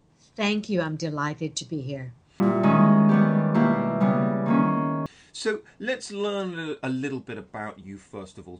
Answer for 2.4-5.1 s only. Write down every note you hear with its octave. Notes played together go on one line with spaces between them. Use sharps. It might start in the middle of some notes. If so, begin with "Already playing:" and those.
Already playing: A#2 G3 E4 G4
D#3 G#3 C#4
G3 B3 G4
B2 A#3 E4 G4
C#3 G3 B3
D#3 A#3 C#4